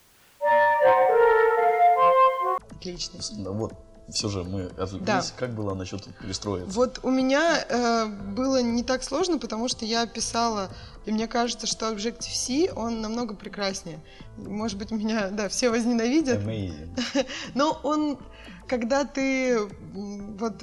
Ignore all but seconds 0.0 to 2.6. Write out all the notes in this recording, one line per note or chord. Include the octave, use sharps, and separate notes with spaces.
D5 A#5
C5 F#5 A#5
A4 A#4
F5
C5 C6
F#4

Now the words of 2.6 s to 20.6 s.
отличный. Да вот, все же мы отвлеклись. Да. Как было насчет перестроиться? Вот у меня э, было не так сложно, потому что я писала, и мне кажется, что Objective-C, он намного прекраснее. Может быть, меня, да, все возненавидят. Amazing. Но он, когда ты вот